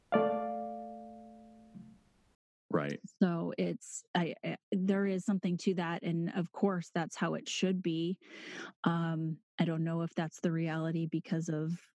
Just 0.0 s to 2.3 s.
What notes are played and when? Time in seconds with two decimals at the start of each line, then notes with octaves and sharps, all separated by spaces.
0.12 A3 D5 F5